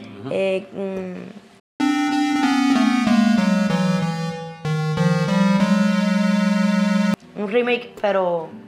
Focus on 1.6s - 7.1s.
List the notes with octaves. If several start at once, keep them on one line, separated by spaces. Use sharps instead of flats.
C4 D4
C4 D4
C4
B3 C#4
C4
A3 B3
G#3 A#3
F#3 G#3
E3 F#3
E3
D#3
D#3 F3
F3 G3
F#3 G#3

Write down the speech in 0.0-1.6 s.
Eh, un,